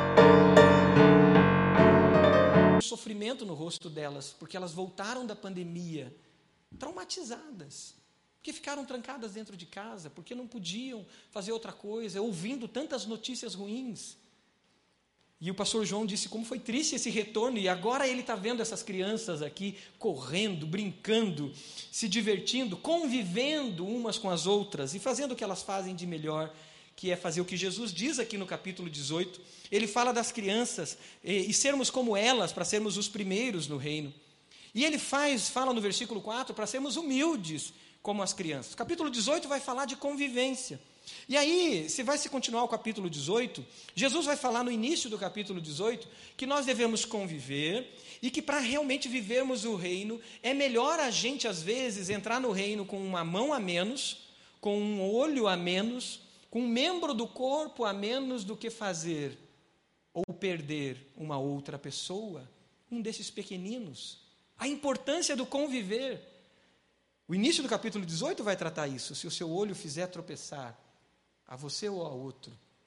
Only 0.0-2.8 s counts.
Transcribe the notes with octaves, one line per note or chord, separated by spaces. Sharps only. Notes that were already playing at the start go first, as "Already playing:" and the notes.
Already playing: F#1 A#4 D5
F#2 D3 A#4 D5
F#1 A#4 D5
F#2 D3
F#1
F#2 D3 F#3 A3
F#1 D#5
D5
C5 D#5
F#2 D3 F#3 A3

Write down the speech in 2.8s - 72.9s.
sofrimento no rosto delas, porque elas voltaram da pandemia traumatizadas, que ficaram trancadas dentro de casa, porque não podiam fazer outra coisa, ouvindo tantas notícias ruins. E o pastor João disse como foi triste esse retorno, e agora ele está vendo essas crianças aqui correndo, brincando, se divertindo, convivendo umas com as outras e fazendo o que elas fazem de melhor, que é fazer o que Jesus diz aqui no capítulo 18. Ele fala das crianças e, e sermos como elas, para sermos os primeiros no reino. E ele faz, fala no versículo 4, para sermos humildes como as crianças. Capítulo 18 vai falar de convivência. E aí, se vai se continuar o capítulo 18, Jesus vai falar no início do capítulo 18 que nós devemos conviver e que para realmente vivermos o reino, é melhor a gente, às vezes, entrar no reino com uma mão a menos, com um olho a menos, com um membro do corpo a menos do que fazer ou perder uma outra pessoa, um desses pequeninos a importância do conviver. O início do capítulo 18 vai tratar isso. Se o seu olho fizer tropeçar a você ou a outro,